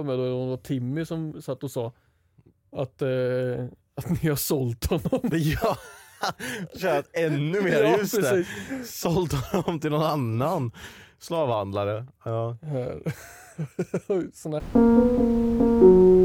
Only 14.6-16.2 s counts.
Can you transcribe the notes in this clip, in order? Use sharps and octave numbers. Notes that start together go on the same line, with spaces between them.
A#3
B3
A#3
A#3
F#3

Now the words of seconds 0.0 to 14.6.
med då, det var Timmy som satt och sa att, eh, att ni har sålt honom. Ja! Tjänat ännu mer, Ja, just precis. det. Sålt honom till någon annan slavhandlare. Ja. Såna